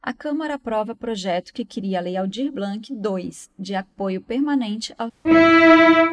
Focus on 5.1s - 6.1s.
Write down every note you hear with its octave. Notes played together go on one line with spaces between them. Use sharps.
E4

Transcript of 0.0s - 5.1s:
A Câmara aprova projeto que cria a Lei Aldir Blanc II, de apoio permanente ao